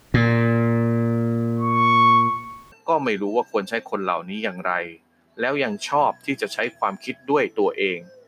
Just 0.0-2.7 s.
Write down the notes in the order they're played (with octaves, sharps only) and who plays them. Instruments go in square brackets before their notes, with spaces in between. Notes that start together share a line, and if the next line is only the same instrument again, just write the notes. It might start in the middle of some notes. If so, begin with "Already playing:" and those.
[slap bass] A#2
[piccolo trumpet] C#6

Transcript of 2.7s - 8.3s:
ก็ไม่รู้ว่าควรใช้คนเหล่านี้อย่างไรแล้วยังชอบที่จะใช้ความคิดด้วยตัวเอง